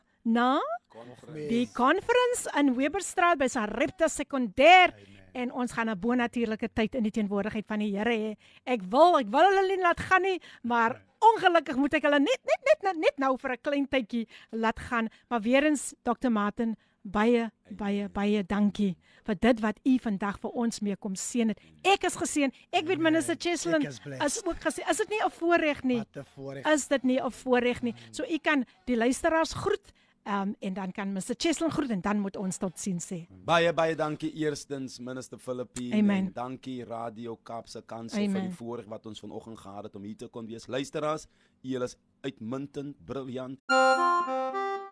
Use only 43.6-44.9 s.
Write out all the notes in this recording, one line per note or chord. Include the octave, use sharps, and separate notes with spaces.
C4 F6
F4
C4
G4